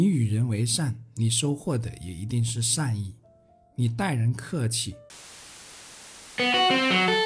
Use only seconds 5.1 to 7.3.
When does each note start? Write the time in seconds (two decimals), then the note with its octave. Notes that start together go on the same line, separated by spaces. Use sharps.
6.39 B3
6.54 F#4
6.71 C4
6.90 F#3
7.08 A4